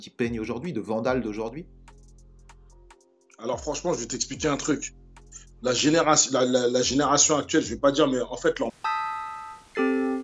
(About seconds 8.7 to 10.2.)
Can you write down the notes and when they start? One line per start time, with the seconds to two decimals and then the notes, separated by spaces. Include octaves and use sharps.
8.84 A5 D#6 E6 G6 B6
9.75 C4 G4 A4 A6 C7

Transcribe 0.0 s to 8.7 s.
qui peignent aujourd'hui, de vandales d'aujourd'hui? Alors, franchement, je vais t'expliquer un truc. La génération, la, la- la génération actuelle, je vais pas dire, mais en fait, leur